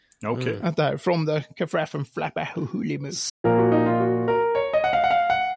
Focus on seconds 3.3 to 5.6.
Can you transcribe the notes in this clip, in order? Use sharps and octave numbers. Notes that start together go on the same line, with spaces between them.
A#2 F3 A#3 A#4
F#4
D#4
F4
F#4
A#4
C#5
D#5
F#5
F5
F#5
F5
F#5